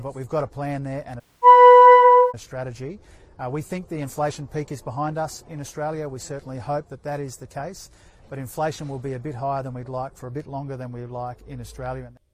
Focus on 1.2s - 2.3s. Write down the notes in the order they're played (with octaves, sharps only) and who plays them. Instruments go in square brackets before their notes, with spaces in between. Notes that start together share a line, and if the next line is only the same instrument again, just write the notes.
[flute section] B4 B5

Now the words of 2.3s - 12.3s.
a strategy. Uh, we think the inflation peak is behind us in Australia. We certainly hope that that is the case. But inflation will be a bit higher than we'd like for a bit longer than we'd like in Australia.